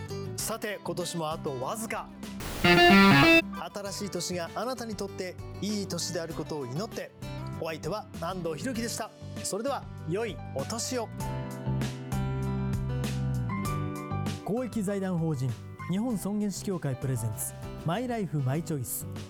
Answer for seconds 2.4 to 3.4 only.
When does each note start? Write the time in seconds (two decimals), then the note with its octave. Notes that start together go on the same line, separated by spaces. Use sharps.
2.65 F3
2.77 F4
2.90 G3
3.11 C#3
3.23 E4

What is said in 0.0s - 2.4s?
さて今年もあとわずか。